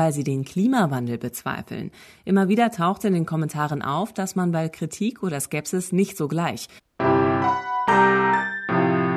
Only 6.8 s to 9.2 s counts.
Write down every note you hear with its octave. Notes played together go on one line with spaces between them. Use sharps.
G1 C3 E4 G4
F#5 B5
C2 G3 A4 A#5 D6 G6
A6
A2 C3 F3